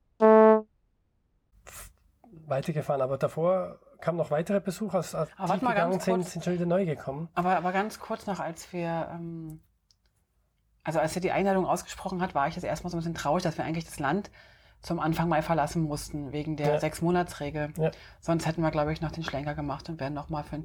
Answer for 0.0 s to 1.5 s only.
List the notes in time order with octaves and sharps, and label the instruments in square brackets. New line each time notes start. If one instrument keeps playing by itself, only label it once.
[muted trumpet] A3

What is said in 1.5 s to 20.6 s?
weitergefahren. Aber davor kamen noch weitere Besucher, als, als Aber die mal gegangen sind, kurz. sind schon wieder neu gekommen. Aber, aber ganz kurz noch, als wir, ähm, also als er die Einladung ausgesprochen hat, war ich jetzt erstmal so ein bisschen traurig, dass wir eigentlich das Land zum Anfang Mai verlassen mussten, wegen der Ja. Sechs-Monats-Regel. Ja. Sonst hätten wir, glaube ich, noch den Schlenker gemacht und wären noch mal für einen